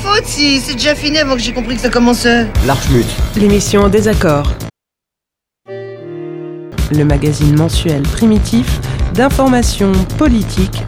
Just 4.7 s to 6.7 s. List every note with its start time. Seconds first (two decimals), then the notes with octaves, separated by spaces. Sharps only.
5.67 A#2 G4 D5
5.99 D#3 F4